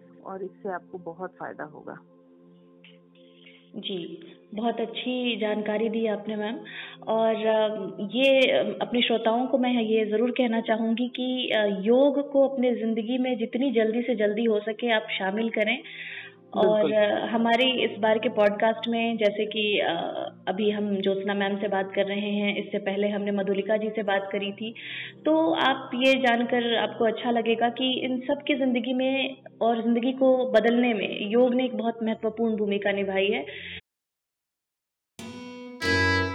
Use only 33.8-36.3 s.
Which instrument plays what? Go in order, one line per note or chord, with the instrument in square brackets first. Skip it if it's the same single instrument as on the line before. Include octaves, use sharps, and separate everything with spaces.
[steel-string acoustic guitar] B3
[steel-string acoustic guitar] F#2 B4 [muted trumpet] E4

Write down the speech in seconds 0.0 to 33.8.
और इससे आपको बहुत फ़ायदा होगा। जी, बहुत अच्छी जानकारी दी आपने, मैम। और ये अपने श्रोताओं को मैं ये ज़रूर कहना चाहूँगी कि योग को अपने ज़िंदगी में जितनी जल्दी से जल्दी हो सके आप शामिल करें। और हमारी इस बार के पॉडकास्ट में जैसे कि अभी हम ज्योत्सना मैम से बात कर रहे हैं इससे पहले हमने मधुलिका जी से बात करी थी। तो आप ये जानकर आपको अच्छा लगेगा कि इन सब की ज़िंदगी में और ज़िंदगी को बदलने में योग ने एक बहुत महत्वपूर्ण भूमिका निभाई है।